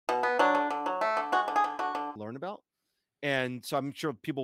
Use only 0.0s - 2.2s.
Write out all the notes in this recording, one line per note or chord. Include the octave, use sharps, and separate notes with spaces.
B2
B3
F#3 D4
D3
D3
F#3
A3
D3
G#3 F#4
D3
G#4
D3
D3 F#4
D3